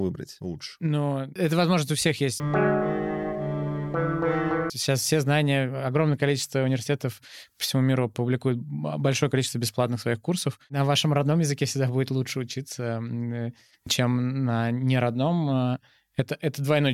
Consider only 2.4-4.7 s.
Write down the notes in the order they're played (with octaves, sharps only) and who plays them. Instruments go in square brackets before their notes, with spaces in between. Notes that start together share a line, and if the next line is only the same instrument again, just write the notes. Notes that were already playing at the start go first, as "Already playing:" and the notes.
Already playing: [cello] D3
[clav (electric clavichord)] F#3 G#3
[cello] D#3
D3
[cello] D3 [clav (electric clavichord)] E3
[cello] D#3 [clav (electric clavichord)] E3
[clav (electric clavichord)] E3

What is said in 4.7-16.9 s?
Сейчас все знания, огромное количество университетов по всему миру публикуют большое количество бесплатных своих курсов. На вашем родном языке всегда будет лучше учиться, чем на неродном это, это двойной